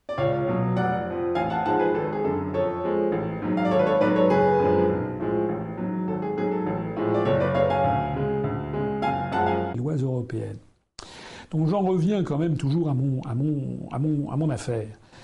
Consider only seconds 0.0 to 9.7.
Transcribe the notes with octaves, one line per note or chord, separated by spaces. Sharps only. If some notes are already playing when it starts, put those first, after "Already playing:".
D5
C#2 C#5 F5
B2 F#3
F1 D5 F#5
F2 F3
A1 F5 G#5
F#5 A5
G#2 F3 G#3 F#5 A5
G#4 B4
G#1 A4
G#4
F#2 D3 A4
F2 A4 C#5
F3 G#3
A1
G#2 F#3
F5
D5
G#1 A4 C#5
B4
A4 C#5
G#2 F#3 B4 D5
A4 C#5
F#1 G#4 B4
F#2 D3 F3 G#3
B1
A2 F3 G#3
A1
G#2 F#3
G#1 A4
G#4
G#2 F#3 G#4
A4
A1
A2 F3 G#3
D5
F#1 A4 C#5
B4 D5
F#2 C#3 C#5 F5
F5 G#5
D2
C#3 G#3
D2
C#3 G#3
F#1 F5 G#5
F#2 F3 G#3 F#5 A5
F5 G#5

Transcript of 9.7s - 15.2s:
lois européennes. Donc j'en reviens quand même toujours à mon affaire.